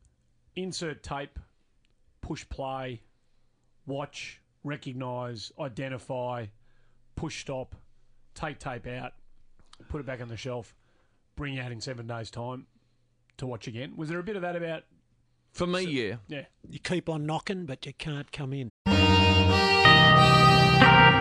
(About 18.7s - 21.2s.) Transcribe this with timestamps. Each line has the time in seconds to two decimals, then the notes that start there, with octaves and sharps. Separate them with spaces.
18.87 F#2 G3 D#4 A#4
19.47 G4 A#4
19.85 G#2 C3 E3 D#5
20.17 G4 G5
20.82 C4 G4 A#4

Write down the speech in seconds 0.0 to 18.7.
insert tape, push play, watch, recognise, identify, push stop, take tape out, put it back on the shelf, bring out in seven days' time to watch again? Was there a bit of that about, For me, yeah. yeah, You keep on knocking, but you can't come in.